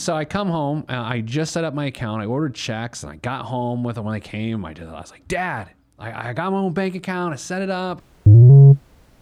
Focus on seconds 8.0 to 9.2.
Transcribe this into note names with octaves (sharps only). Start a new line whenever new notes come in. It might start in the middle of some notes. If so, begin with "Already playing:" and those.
G#2
A#2
B2
C#3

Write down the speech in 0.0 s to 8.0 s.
So I come home. Uh, I just set up my account. I ordered checks, and I got home with them when they came. I, just, I was like, Dad, I, I got my own bank account. I set it up.